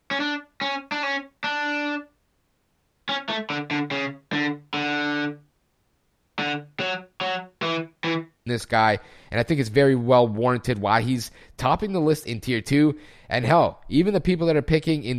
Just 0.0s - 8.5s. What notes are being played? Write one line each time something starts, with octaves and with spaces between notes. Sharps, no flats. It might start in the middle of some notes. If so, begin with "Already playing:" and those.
C#4
D4
C#4
D4
C#4
D4
C#4
A3
D3
D3
C#3
D3
D3
D3
F#3
F#3
E3
E3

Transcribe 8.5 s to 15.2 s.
this guy. And I think it's very well warranted why he's topping the list in tier two. And hell, even the people that are picking in